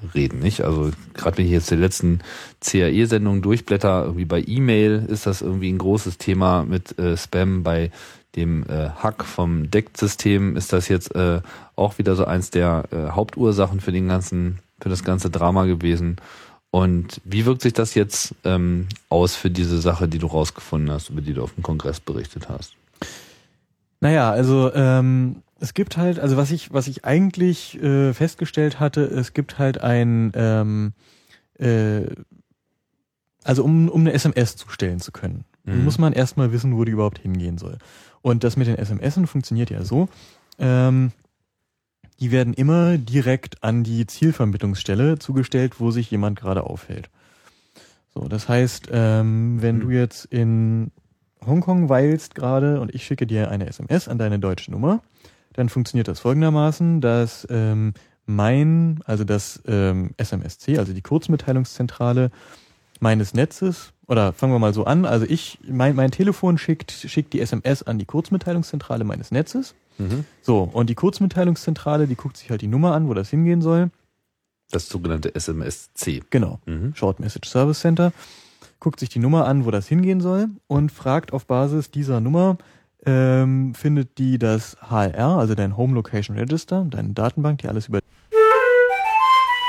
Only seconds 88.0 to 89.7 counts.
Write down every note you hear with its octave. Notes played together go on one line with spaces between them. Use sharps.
A4
C5
B4
G5
A5
C6
B5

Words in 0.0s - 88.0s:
reden, nicht? Also gerade wenn ich jetzt die letzten CAE-Sendungen durchblätter, irgendwie bei E-Mail ist das irgendwie ein großes Thema mit äh, Spam, bei dem äh, Hack vom DECT-System ist das jetzt äh, auch wieder so eins der äh, Hauptursachen für den ganzen, für das ganze Drama gewesen. Und wie wirkt sich das jetzt ähm, aus für diese Sache, die du rausgefunden hast, über die du auf dem Kongress berichtet hast? Naja, also ähm, es gibt halt, also was ich, was ich eigentlich äh, festgestellt hatte, es gibt halt ein, ähm, äh, also um, um eine SMS zustellen zu können, Mhm. muss man erstmal wissen, wo die überhaupt hingehen soll. Und das mit den SMS funktioniert ja so, ähm, die werden immer direkt an die Zielvermittlungsstelle zugestellt, wo sich jemand gerade aufhält. So, das heißt, ähm, wenn Mhm. du jetzt in Hongkong weilst gerade und ich schicke dir eine SMS an deine deutsche Nummer, dann funktioniert das folgendermaßen, dass ähm, mein, also das ähm, SMSC, also die Kurzmitteilungszentrale meines Netzes, oder fangen wir mal so an, also ich, mein, mein Telefon schickt, schickt die SMS an die Kurzmitteilungszentrale meines Netzes. Mhm. So, und die Kurzmitteilungszentrale, die guckt sich halt die Nummer an, wo das hingehen soll. Das sogenannte SMSC. Genau. Mhm. Short Message Service Center, guckt sich die Nummer an, wo das hingehen soll und fragt auf Basis dieser Nummer, ähm, findet die das HLR, also dein Home Location Register, deine Datenbank, die alles über